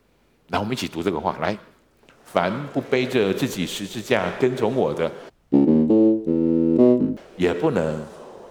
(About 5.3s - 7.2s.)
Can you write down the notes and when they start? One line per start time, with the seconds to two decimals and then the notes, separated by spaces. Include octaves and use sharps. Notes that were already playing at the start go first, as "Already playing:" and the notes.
5.53 C#2
5.67 D#2
5.89 A2
6.27 E2
6.78 B2
6.99 G#1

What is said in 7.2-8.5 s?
也不能。”